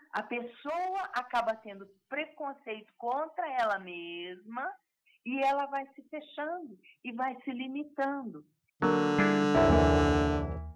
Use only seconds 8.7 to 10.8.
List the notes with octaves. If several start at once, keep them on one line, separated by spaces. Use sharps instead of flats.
D3 F#3 A#3
G3 D4 E4 G#4
C2 F#2 E4
D#2 E3 A#3 E4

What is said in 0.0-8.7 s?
a pessoa acaba tendo preconceito contra ela mesma e ela vai se fechando e vai se limitando.